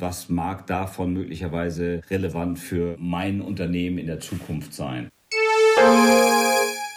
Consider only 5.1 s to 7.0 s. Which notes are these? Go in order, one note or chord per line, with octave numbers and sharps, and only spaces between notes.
A4 C#7 E7
A#3 G#4 C5 G#5 D7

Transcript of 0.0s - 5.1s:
was mag davon möglicherweise relevant für mein mein Unternehmen in der Zukunft sein.